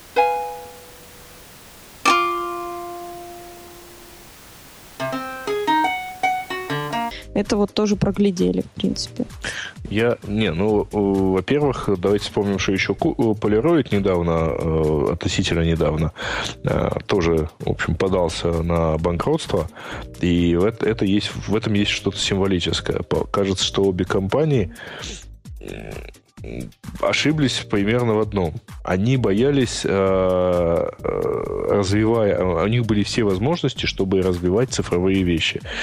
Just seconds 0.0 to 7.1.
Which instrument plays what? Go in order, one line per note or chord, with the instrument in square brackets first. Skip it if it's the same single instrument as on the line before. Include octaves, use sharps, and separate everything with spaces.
[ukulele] B4 F5 G#5
[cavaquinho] F4 F#4 D6
[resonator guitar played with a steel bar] C3
C4
G#4
D#4
F#5
F#5
F#4
D3
A#3